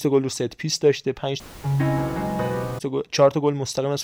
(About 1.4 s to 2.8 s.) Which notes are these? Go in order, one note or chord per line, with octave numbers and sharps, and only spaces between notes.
C#3
C4 C#4 E4 D#5 G#5
B1
F#3 G#3 C4
B2 B3 F#4 B4 C5 D#6
G4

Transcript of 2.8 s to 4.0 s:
تا گل 4 تا گل مستقیم از